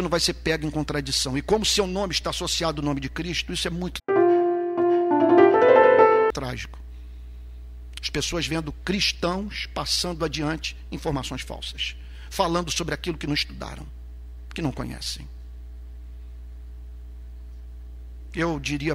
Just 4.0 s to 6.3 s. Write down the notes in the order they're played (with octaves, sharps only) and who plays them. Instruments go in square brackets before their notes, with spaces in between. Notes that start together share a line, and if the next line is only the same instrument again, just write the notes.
[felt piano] G4
F4
F4
D4
E4
F4
G4
A4
B4
C5
A4
B4
A4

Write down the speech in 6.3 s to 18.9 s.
trágico. As pessoas vendo cristãos passando adiante informações falsas, falando sobre aquilo que não estudaram, que não conhecem. Eu diria